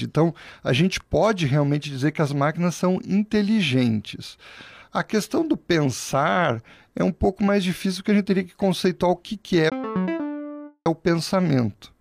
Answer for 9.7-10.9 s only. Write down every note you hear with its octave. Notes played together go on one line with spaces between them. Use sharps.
C4
A3
F#3
E4
D4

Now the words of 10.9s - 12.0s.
o pensamento.